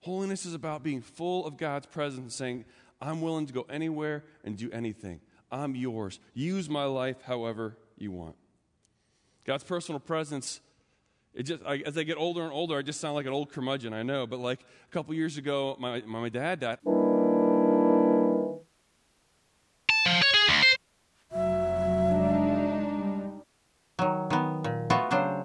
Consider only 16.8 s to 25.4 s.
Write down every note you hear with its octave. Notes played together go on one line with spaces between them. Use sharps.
D#3 E3 G3 A#3 D4 E4
A5
F3
C#5
G#4
D2
C5
F1 F#3 E5
G#3 D4 D#4
G3
D#3 F#3
D#3 B3
A#2
A3 B3 F4 F#4
C#3 F#3 D4 G4 C5